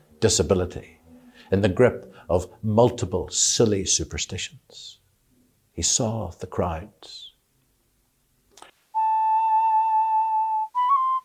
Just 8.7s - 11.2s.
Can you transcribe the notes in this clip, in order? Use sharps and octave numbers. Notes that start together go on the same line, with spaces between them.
A5
B5
C#6
C6